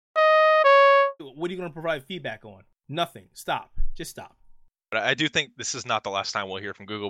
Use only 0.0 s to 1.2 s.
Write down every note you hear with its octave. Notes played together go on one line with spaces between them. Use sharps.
D#5
C#5